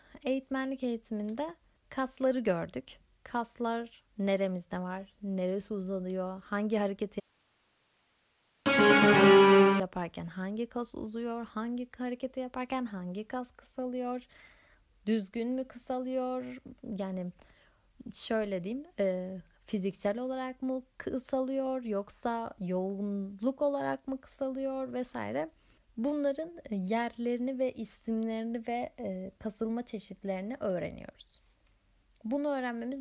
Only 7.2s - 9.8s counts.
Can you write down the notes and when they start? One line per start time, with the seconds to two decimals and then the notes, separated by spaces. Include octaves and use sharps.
8.67 C#4
8.79 G#3
8.90 C#4
9.02 G#3
9.14 G3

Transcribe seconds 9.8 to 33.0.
yaparken hangi kas uzuyor, hangi hareketi yaparken hangi kas kısalıyor, düzgün mü kısalıyor? Yani şöyle diyeyim e, fiziksel olarak mı kısalıyor yoksa yoğunluk olarak mı kısalıyor vesaire. Bunların yerlerini ve isimlerini ve e, kasılma çeşitlerini öğreniyoruz. Bunu öğrenmemiz